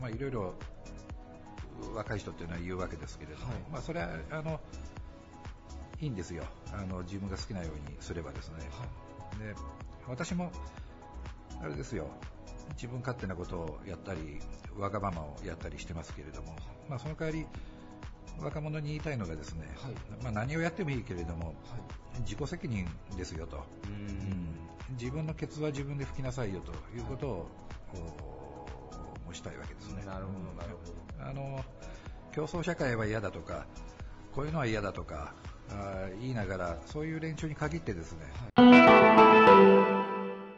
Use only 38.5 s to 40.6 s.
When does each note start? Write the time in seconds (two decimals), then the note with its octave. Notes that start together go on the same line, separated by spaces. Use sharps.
38.58 B3
38.72 E4
38.87 A3 G4
39.02 A3
39.17 E4 A4
39.33 A4
39.47 G3 B4